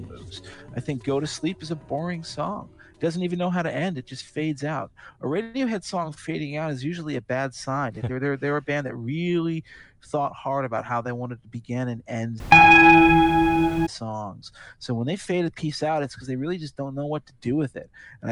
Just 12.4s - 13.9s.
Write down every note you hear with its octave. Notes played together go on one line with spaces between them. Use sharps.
E3 G#5